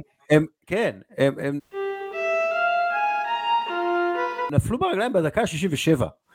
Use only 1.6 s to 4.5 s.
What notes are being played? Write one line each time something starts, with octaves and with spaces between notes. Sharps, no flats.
G4
E5
F5
G#5
A#5
F4
B4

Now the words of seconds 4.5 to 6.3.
נפלו ברגליים בדקה ה-67.